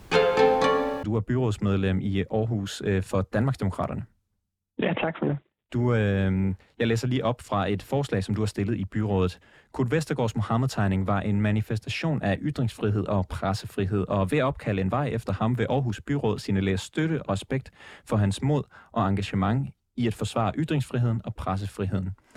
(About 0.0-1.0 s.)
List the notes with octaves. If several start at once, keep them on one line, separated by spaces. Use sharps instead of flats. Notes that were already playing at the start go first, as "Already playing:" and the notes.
G#4 A4 C5 F5
C4 A4
C#4 D5